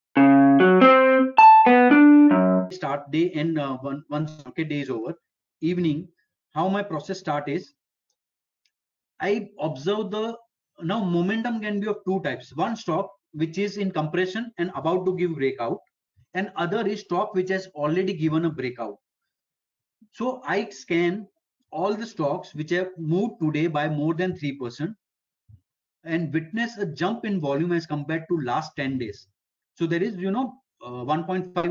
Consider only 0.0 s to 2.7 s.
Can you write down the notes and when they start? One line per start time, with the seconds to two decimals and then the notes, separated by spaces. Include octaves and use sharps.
0.17 C#3
0.60 F#3
0.81 C4
1.38 A5
1.66 B3
1.91 D4
2.31 F#2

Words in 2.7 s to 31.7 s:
start day end uh, one, once market day is over evening how my process start is I observe the now momentum can be of two types. One stock which is in compression and about to give breakout, and other is stock which has already given a breakout. So I scan all the stocks which have moved today by more than 3% and witness a jump in volume as compared to last 10 days. So there is, you know, uh, 1.5